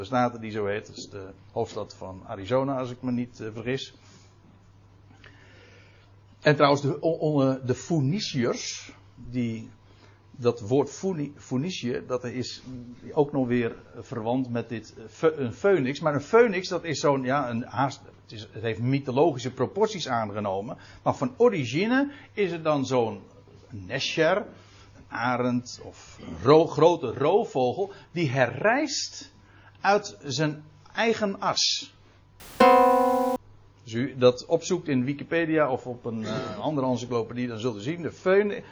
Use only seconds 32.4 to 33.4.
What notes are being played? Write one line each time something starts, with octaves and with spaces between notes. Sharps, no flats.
B3 C4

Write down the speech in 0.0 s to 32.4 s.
Staten, die zo heet. Dat is de hoofdstad van Arizona, als ik me niet uh, vergis. En trouwens, de, de Phoeniciërs, die dat woord Phoenicië, dat is ook nog weer verwant met dit eh, een phoenix. Maar een phoenix, dat is zo'n, ja, een haast, het, is, het heeft mythologische proporties aangenomen. Maar van origine is het dan zo'n nesher, een arend of een ro, grote roofvogel, die herrijst uit zijn eigen as.